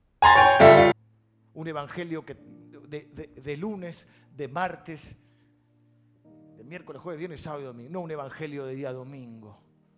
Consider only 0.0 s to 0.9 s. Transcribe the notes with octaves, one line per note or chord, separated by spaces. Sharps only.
G#5 A#5 C6 A6
C#5 G5
F#1 G3 F4 A4 E5 B6
F4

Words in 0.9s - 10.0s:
Un evangelio que de, lunes, de martes, de miércoles, jueves, viernes, sábado y domingo. No un evangelio de día domingo.